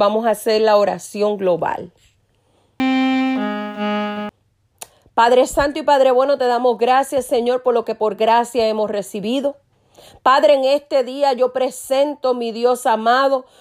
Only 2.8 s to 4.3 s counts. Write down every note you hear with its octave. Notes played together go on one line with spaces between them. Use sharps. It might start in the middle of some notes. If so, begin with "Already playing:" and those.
Already playing: C4
G#3
G#3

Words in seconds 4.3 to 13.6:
Padre Santo y Padre Bueno, te damos gracias, Señor, por lo que por gracia hemos recibido. Padre, en este día yo presento, mi Dios amado,